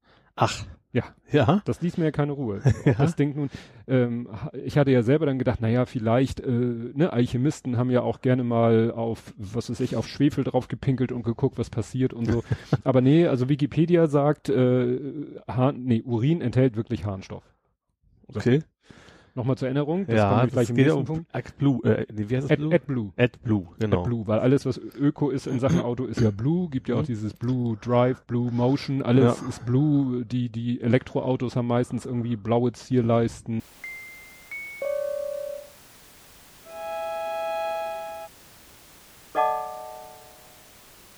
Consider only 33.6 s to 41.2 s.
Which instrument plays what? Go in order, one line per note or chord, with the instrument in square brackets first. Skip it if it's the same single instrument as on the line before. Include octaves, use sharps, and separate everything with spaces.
[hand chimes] C7
C#7
C#5 D5
[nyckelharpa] E5 G#5
[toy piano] A4 D5 D#5 F#5 A5 D6